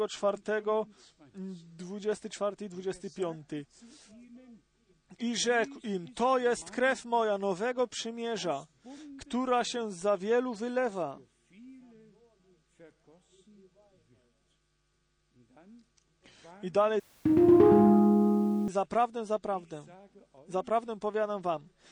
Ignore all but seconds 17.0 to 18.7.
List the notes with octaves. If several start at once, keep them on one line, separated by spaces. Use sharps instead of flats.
D#4
F4
F4
G#4
G#3